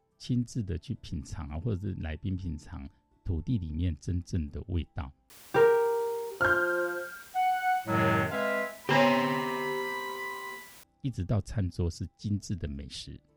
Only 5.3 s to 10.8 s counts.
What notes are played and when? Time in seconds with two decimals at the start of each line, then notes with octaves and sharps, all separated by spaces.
5.54 G4 A#4
6.41 F3 F6 G6
7.36 F#5
7.87 F#2 A2 C3 D#3 F#3 G#3
8.31 G#3 C4 B4 E5 F5
8.89 D3 B3 G4 C5 C#5 A#5 B5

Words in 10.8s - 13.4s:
一直到餐桌是精致的美食，